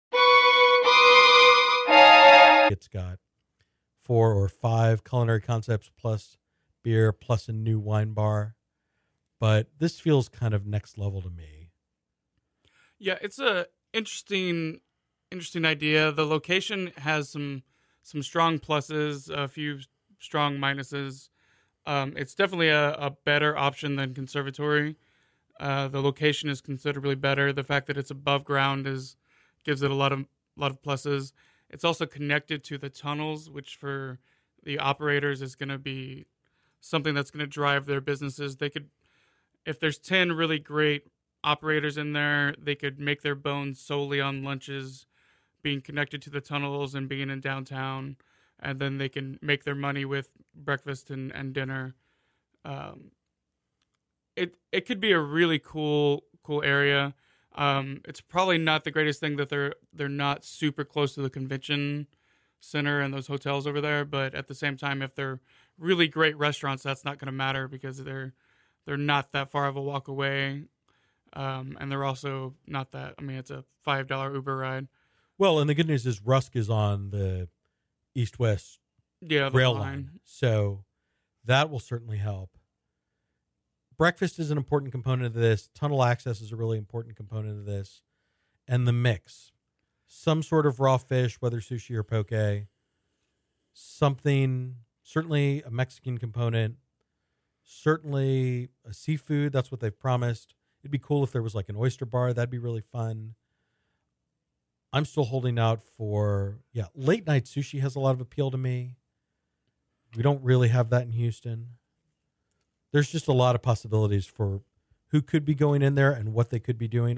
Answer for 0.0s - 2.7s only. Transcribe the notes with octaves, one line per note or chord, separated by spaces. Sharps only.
B4 C#6
B4 C6 D6 D#6
D#4 C#5 F5 G#5 A5 D#6